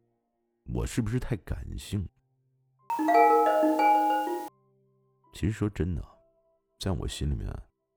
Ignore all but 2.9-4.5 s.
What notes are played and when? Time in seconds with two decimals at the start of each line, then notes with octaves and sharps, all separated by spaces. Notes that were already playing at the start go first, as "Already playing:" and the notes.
Already playing: A#5
2.99 D#4
3.08 F5
3.14 A#4 G#5
3.30 A#4
3.46 C5 D#5
3.63 D#4
3.79 C5 G#5
3.95 C5
4.10 C5
4.27 F4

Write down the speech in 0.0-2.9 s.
我是不是太感性？